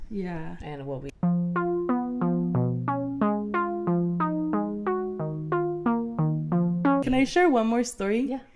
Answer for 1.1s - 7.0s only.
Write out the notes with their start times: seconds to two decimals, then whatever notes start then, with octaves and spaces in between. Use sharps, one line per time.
1.23 F3
1.56 F4
1.89 B3
2.21 F3
2.55 B2
2.88 C#4
3.21 G#3
3.54 F4
3.87 F3
4.20 D#4
4.53 G#3
4.87 F#4
5.20 D#3
5.52 F4
5.86 A#3
6.19 D#3
6.52 F3
6.85 C#4